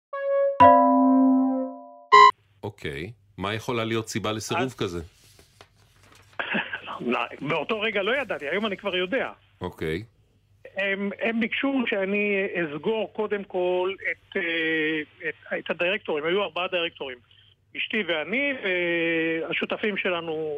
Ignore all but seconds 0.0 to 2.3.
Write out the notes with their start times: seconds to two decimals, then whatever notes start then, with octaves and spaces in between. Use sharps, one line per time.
0.13 C#5
0.60 C4 D5 F5 B5
2.13 G#4 B5 C6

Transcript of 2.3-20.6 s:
אוקיי. מה יכולה להיות סיבה לסירוב כזה? באותו רגע לא ידעתי, היום אני כבר יודע. אוקיי. הם, הם ביקשו שאני אסגור קודם כל את, אה, את, את הדירקטורים, היו ארבעה דירקטורים, אשתי ואני והשותפים שלנו,